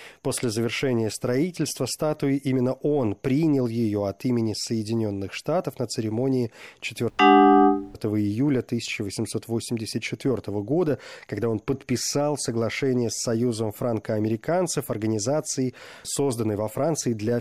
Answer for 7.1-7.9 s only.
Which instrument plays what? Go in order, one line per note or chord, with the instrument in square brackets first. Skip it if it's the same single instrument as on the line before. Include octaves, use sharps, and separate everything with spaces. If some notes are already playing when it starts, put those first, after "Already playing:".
[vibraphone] G#3 D4 G4 F#5 G#5 D#6